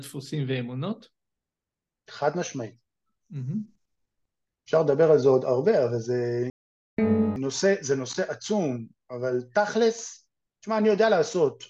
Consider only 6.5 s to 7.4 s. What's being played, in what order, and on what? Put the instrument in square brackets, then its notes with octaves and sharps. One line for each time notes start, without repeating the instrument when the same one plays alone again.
[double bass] G2 G#3 [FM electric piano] A3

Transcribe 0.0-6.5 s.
דפוסים ואמונות? חד משמעית. Mm-hmm. אפשר לדבר על זה עוד הרבה, אבל זה